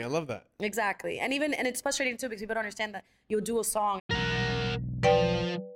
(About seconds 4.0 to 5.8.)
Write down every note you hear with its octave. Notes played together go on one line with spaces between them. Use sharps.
E1 B1 E2 A#4 F#5
F3 B4 D5 G5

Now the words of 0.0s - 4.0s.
I love that. Exactly. And even and it's frustrating too because people don't understand that you'll do a song